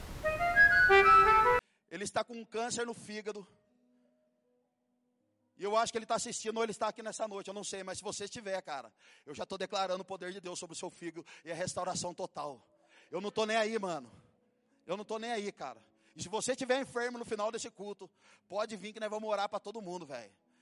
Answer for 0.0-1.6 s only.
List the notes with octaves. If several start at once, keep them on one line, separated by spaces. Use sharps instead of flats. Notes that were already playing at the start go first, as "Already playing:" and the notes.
D#5
F5
G#6
F#6
G4
E6
A4
B4